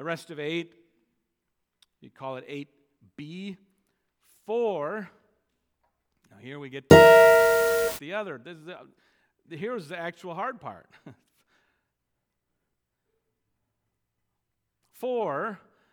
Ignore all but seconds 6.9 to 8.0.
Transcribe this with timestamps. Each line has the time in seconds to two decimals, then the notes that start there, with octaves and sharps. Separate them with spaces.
6.91 A#4 E5